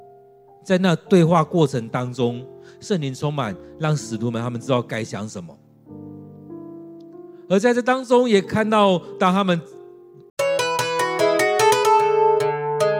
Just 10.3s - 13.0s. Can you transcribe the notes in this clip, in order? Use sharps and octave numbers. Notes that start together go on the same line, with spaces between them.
E3 C#5
B4
E3 B4
F#4
G#3 E4
F#4
G#3 A4
B4
A4
D3
D3
G#3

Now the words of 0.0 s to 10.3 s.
在那对话过程当中，圣灵充满，让使徒们他们知道该想什么。而在这当中，也看到当他们